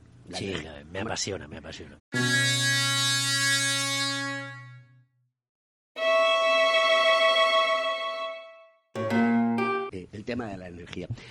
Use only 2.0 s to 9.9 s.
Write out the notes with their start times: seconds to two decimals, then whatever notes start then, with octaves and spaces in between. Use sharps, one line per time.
2.14 B2 C#4
5.98 E5 C#6
8.95 A2
9.10 A#2
9.58 G4